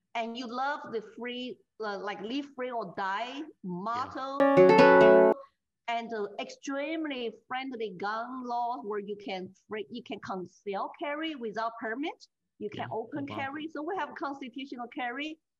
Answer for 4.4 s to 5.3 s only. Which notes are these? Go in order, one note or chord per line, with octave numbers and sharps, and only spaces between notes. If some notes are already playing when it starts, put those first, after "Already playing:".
Already playing: C#4 D5
F#3
A4
C#4 B4
A3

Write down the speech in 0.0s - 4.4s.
and you love the free, uh, like live free or die motto.